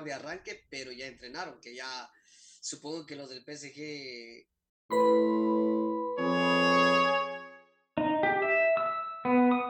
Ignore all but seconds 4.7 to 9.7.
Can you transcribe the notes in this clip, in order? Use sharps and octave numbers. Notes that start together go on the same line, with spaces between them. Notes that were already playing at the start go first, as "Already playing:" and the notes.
A2 B4 B5 C6
F2 G#4 C#5
D#4
G4
E5
E6
B3
D#6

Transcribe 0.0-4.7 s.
de arranque, pero ya entrenaron, que ya supongo que los del PSG